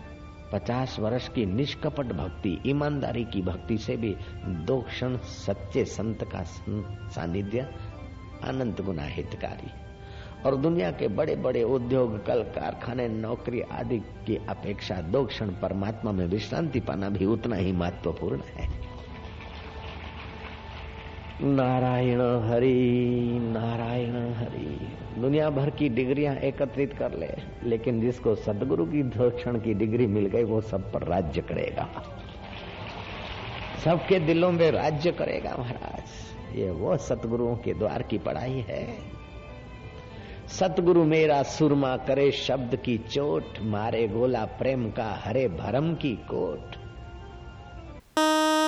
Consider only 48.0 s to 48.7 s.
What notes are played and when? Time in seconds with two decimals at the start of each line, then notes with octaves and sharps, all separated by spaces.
48.17 D#4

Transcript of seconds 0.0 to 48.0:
पचास वर्ष की निष्कपट भक्ति, ईमानदारी की भक्ति से भी दो क्षण सच्चे संत का सानिध्य अनंत गुना हितकारी। और दुनिया के बड़े बड़े उद्योग, कल कारखाने, नौकरी आदि की अपेक्षा दो क्षण परमात्मा में विश्रांति पाना भी उतना ही महत्वपूर्ण है। नारायण हरि नारायण हरि। दुनिया भर की डिग्रियाँ एकत्रित कर ले, लेकिन जिसको सदगुरु की दो की डिग्री मिल गई, वो सब पर राज्य करेगा। सबके दिलों में राज्य करेगा महाराज। ये वो सतगुरुओं के द्वार की पढ़ाई है। सतगुरु मेरा सुरमा करे शब्द की चोट, मारे गोला प्रेम का हरे भरम की कोट।